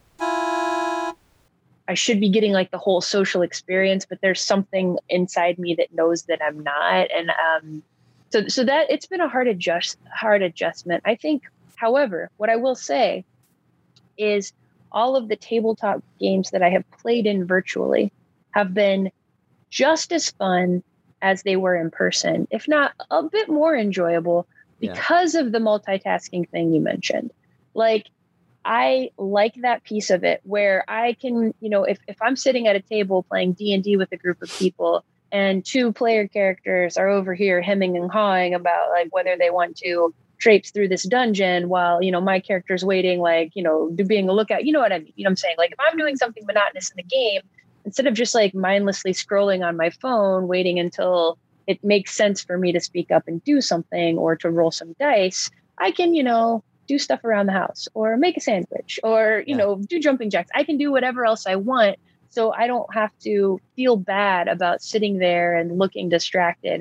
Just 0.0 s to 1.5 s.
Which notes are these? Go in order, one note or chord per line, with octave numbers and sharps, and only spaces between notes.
E4 F4 G#5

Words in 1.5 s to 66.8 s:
I should be getting like the whole social experience, but there's something inside me that knows that I'm not. And um, so, so that it's been a hard adjust, hard adjustment. I think, however, what I will say is all of the tabletop games that I have played in virtually have been just as fun as they were in person, if not a bit more enjoyable because yeah. of the multitasking thing you mentioned. Like, I like that piece of it where I can, you know, if, if I'm sitting at a table playing D and D with a group of people and two player characters are over here hemming and hawing about like whether they want to traipse through this dungeon while, you know, my character's waiting, like, you know, being a lookout. You know what I mean? You know what I'm saying? Like if I'm doing something monotonous in the game, instead of just like mindlessly scrolling on my phone, waiting until it makes sense for me to speak up and do something or to roll some dice, I can, you know, do stuff around the house or make a sandwich or, you yeah. know, do jumping jacks. I can do whatever else I want. So I don't have to feel bad about sitting there and looking distracted.